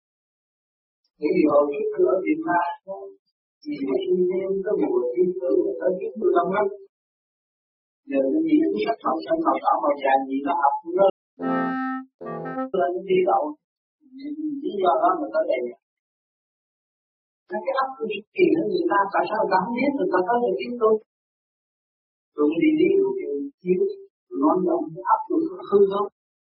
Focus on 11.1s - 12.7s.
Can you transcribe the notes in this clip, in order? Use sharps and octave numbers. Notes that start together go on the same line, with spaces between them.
F2 C3 F3 A#3 C4
F2 C3 E3 A#3
C4
C4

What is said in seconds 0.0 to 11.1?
những điều hồi trước tôi ở Việt Nam vì mà sinh viên có mùa thiên tử ở chín mươi năm năm giờ nó nhìn cái sách học sân màu đỏ màu vàng gì nó học nó